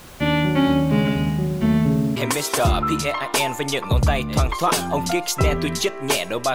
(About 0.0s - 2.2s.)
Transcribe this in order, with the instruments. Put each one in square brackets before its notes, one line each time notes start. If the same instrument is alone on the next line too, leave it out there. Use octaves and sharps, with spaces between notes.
[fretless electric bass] D#2 [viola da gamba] D4
[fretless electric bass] F#3
[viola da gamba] C#4
[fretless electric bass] D#2
[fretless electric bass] C#3 [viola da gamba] G#3
[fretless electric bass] D#2
F#3
[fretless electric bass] D#2 [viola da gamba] A3
[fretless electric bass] C#3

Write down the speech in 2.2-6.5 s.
Hay Mr. P.A.I.N với những ngón tay thoang thoát ông kick snare tôi chích nhẹ đôi ba